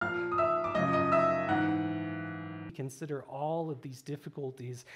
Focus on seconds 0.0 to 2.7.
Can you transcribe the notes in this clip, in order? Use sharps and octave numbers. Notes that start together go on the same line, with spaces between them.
A#2 F3 F5 F6
D#6
E5 E6
D6
F#2 C#3 F3 D#5 D#6
D#5 D#6
E5 E6
G#2 E3 F#5 F#6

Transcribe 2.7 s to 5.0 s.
consider all of these difficulties